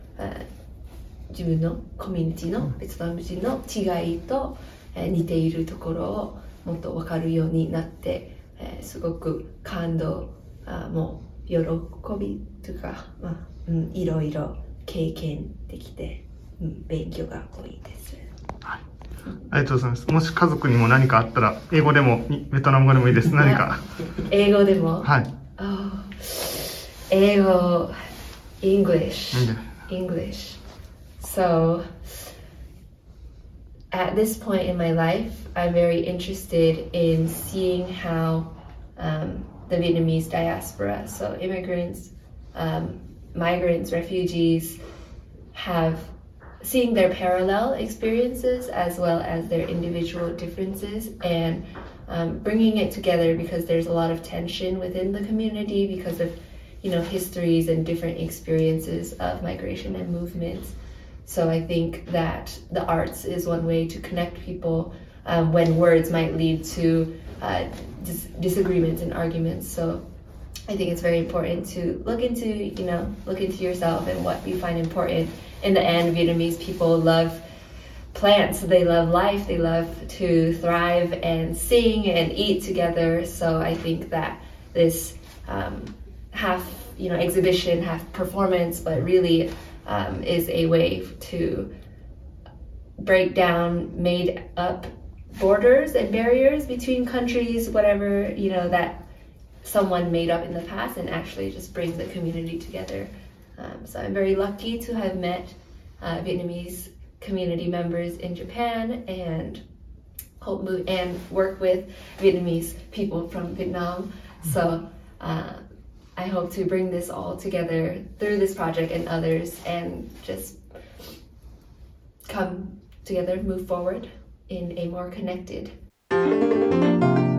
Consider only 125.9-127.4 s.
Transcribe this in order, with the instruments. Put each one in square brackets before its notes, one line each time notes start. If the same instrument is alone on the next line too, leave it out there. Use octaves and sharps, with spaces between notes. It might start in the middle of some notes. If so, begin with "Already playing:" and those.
[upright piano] F3 [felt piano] G4
[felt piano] D4
[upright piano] A3
[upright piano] A#3 [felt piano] D4
[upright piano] A3 [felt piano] G4
[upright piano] A#3
[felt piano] F3 [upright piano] C4
[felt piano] A#3 [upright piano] D4
[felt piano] C3 [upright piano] F4
[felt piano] D4 [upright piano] G4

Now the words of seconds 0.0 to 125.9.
えー、自分のコミュニティのベトナム人の違いと、えー、似ているところをもっと分かるようになって、ええーすごく感動あもう喜びとか、まあうん、いろいろ経験できて、うん、勉強が多いです。ありがとうございます。もし家族にも何かあったら、英語でも、にベトナム語でもいいです。何か。英語でも、はい。Oh, 英語 English English so at this point in my life I'm very interested in seeing how um, the Vietnamese diaspora. So immigrants um, migrants refugees have seeing their parallel experiences as well as their individual differences and um, bringing it together because there's a lot of tension within the community because of you know histories and different experiences of migration and movements. So i think that the arts is one way to connect people um, when words might lead to uh, dis- disagreements and arguments so I think it's very important to look into, you know, look into yourself and what you find important. In the end, Vietnamese people love plants, they love life, they love to thrive and sing and eat together. So I think that this um, half, you know, exhibition, half performance, but really um, is a way to break down made up borders and barriers between countries, whatever, you know, that someone made up in the past and actually just bring the community together. Um, so I'm very lucky to have met uh, Vietnamese community members in Japan and hope move and work with Vietnamese people from Vietnam. So uh, I hope to bring this all together through this project and others and just come together, move forward in a more connected